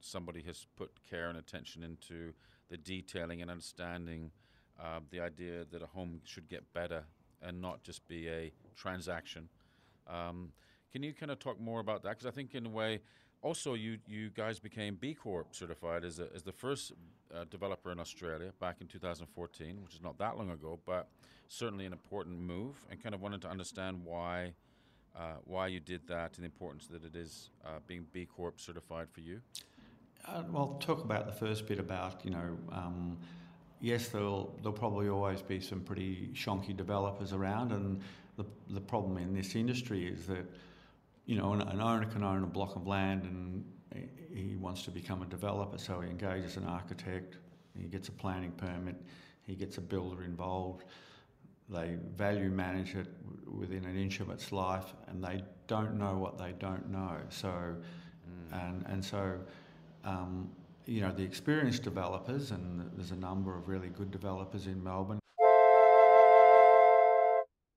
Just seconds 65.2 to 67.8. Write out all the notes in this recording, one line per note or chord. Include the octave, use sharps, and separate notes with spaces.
A4 C5 E5 F5